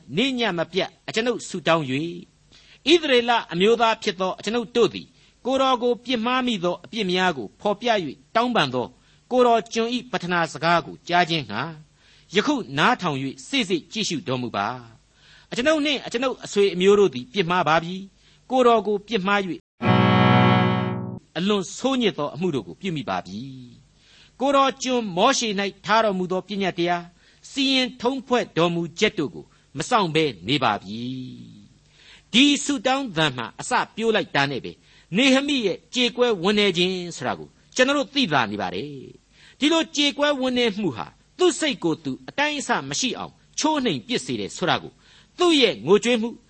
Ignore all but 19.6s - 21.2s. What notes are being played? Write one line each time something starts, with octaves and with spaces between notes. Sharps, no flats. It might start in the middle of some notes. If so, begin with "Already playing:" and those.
G#2 B2 F#3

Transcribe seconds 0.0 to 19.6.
နေညမပြတ်အကျွန်ုပ်ဆုတောင်း၍ဣသရေလအမျိုးသားဖြစ်သောအကျွန်ုပ်တို့သည်ကိုတော်ကိုပြစ်မှားမိသောအပြစ်များကိုဖော်ပြ၍တောင်းပန်သောကိုတော်ကျွန်ဤပထနာစကားကိုကြားခြင်းငှာယခုနားထောင်၍စိတ်စိတ်ကြည့်ရှုတော်မူပါအကျွန်ုပ်နှင့်အကျွန်ုပ်အဆွေအမျိုးတို့သည်ပြစ်မှားပါပြီကိုတော်ကိုပြစ်မှား၍